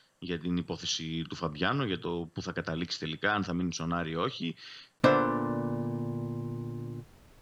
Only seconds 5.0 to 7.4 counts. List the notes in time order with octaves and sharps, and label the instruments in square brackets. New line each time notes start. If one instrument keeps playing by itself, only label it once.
[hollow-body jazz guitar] A#2 D3 B3 D4 C5 E5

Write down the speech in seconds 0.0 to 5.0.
για την υπόθεση του Φαμπιάνο, για το που θα καταλήξει τελικά, αν θα μείνει στον Άρη ή όχι